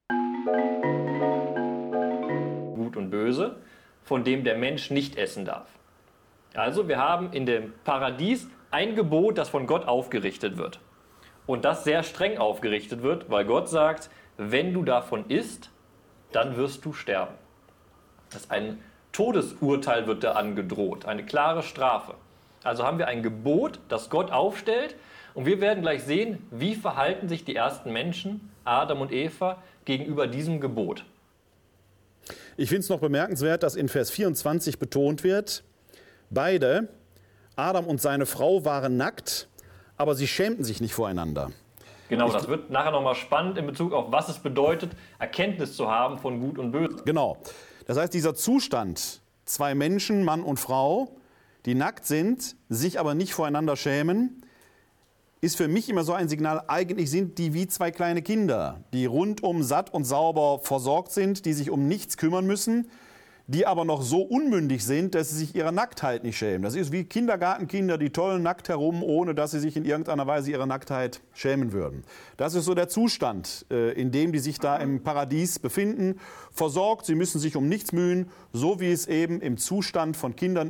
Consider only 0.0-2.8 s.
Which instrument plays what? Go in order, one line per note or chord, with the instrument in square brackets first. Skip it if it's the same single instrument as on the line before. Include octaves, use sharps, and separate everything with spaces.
[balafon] B3 [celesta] F4
[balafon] C4
[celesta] A4 C5 D#5 F#5
[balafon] B3
C4
[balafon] D3 D4 [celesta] F4
[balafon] C#4
D4
[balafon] C#4 [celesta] A4 C5 D#5 F#5
[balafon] C4
[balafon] B3 [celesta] F4
[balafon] B3 [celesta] A4 C5 D#5 F#5
[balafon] B3
C4
D#4
[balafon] D3 D4 [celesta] F4